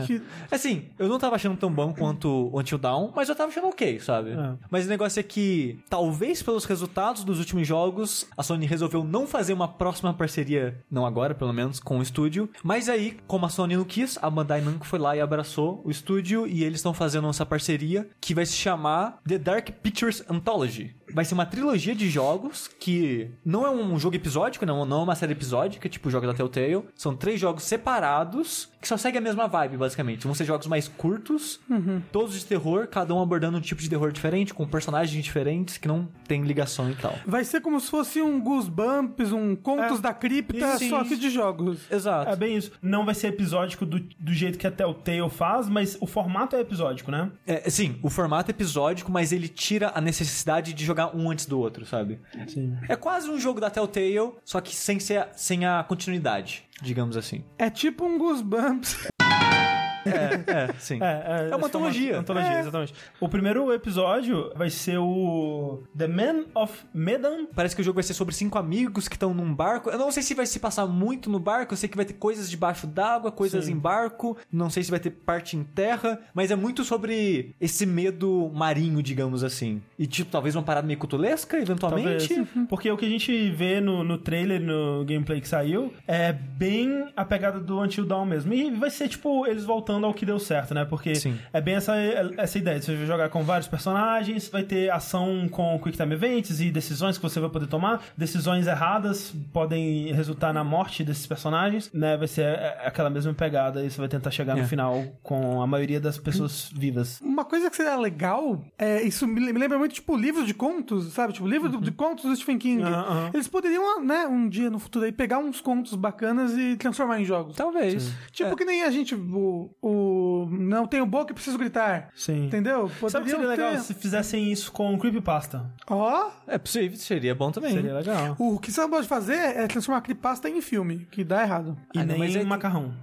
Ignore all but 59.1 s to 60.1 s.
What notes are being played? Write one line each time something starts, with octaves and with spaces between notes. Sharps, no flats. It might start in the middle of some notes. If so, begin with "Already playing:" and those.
B4
G#5
A#4
G5